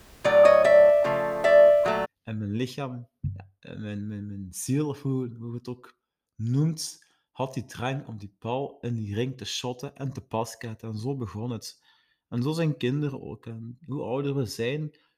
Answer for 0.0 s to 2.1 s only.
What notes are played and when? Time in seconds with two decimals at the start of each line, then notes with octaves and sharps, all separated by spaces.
0.24 A2 F#3 A3 D5
0.45 C#5 D#5
0.64 D5 E5
1.04 C#3 F3 A3
1.44 D5 E5
1.85 A#2 F#3 A3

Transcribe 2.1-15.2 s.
en mijn lichaam, ja, mijn, mijn, mijn ziel, of hoe, hoe het ook noemt, had die drang om die bal in die ring te shotten en te basketten. En zo begon het. En zo zijn kinderen ook. En hoe ouder we zijn,